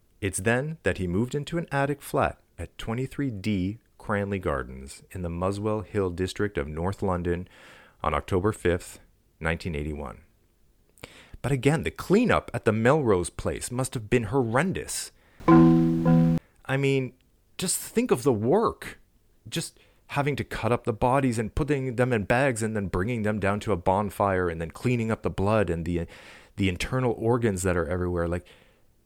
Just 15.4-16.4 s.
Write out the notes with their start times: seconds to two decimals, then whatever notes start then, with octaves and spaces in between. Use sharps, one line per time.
15.48 E3 B3 E4
16.05 E3 B3